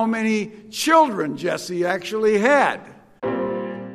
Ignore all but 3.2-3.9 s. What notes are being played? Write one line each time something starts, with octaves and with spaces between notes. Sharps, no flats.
A#2 G3 C4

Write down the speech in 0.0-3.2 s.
many children Jesse actually had.